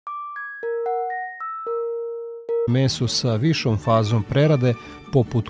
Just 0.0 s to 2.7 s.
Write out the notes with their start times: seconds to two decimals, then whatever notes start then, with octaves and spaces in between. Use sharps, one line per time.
0.07 D6
0.36 G#6
0.63 A#4
0.86 F#5
1.10 A#6
1.40 E6
1.67 A#4
2.49 A#4